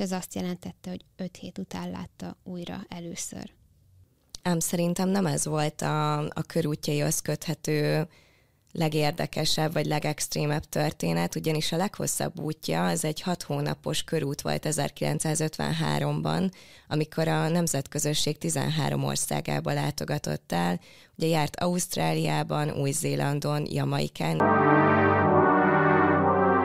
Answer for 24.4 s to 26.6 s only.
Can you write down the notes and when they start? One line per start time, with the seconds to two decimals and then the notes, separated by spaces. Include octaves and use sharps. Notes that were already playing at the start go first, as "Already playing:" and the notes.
Already playing: G2 D3 A3 D#4 G4
25.18 F#2 D#3 G3 D4 F#4
26.12 F#2 F#3 C4 G4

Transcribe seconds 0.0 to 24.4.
ez azt jelentette, hogy öt hét után látta újra először. Ám szerintem nem ez volt a, a körútjaihoz köthető legérdekesebb vagy legextrémebb történet, ugyanis a leghosszabb útja az egy hat hónapos körút volt 1953-ban, amikor a nemzetközösség 13 országába látogatott el. Ugye járt Ausztráliában, Új-Zélandon, Jamaikán,